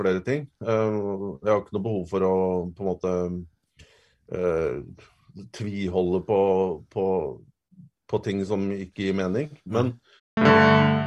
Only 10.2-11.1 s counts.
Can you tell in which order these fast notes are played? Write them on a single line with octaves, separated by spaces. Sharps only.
A3 G2 D3